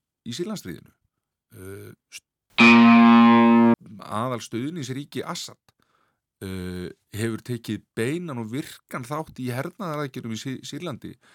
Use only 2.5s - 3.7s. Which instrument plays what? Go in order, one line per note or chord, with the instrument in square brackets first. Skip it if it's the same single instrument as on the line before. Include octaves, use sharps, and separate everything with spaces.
[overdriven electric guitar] A#2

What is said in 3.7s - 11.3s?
aðal stöðunísríki Assad hefur tekið beinan og virkan þátt í hernaðarækjum í Sýrlandi